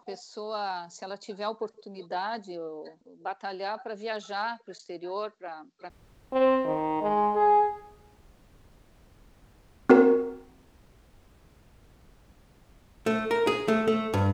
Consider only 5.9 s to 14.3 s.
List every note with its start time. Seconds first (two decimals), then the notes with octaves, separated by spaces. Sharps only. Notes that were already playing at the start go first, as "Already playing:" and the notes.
6.32 C4
6.65 D#3
7.02 G#3
7.35 G#4
9.89 C4 F#4 A#4
13.06 A3
13.31 A#4
13.47 G#4
13.68 A3
13.88 A3
14.14 G2